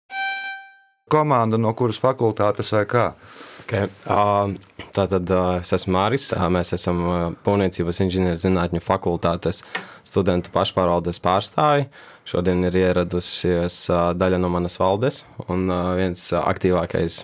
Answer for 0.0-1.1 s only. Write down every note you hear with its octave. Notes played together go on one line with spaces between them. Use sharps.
G5